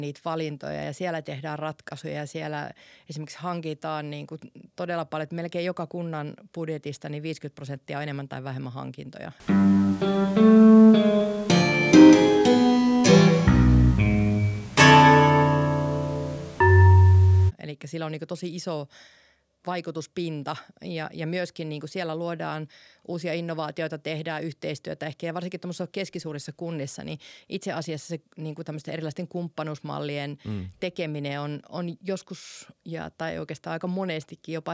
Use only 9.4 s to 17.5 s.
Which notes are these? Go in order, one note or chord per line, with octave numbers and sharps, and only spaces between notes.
G2
G3
A3
G#3
D2 F3 F4 D5
F#3 C4 D#4 G4 C5
G#4
B3
E3 G3 F4 C#5 D5
B1
G#2
F2 D3 E4 A4 C#5 D5
F#2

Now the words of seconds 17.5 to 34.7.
Eli sillä on niin tosi iso vaikutuspinta ja, ja myöskin niin kuin siellä luodaan uusia innovaatioita, tehdään yhteistyötä ehkä ja varsinkin tuollaisissa keskisuurissa kunnissa, niin itse asiassa se niin kuin tämmöisten erilaisten kumppanuusmallien mm. tekeminen on, on joskus ja tai oikeastaan aika monestikin jopa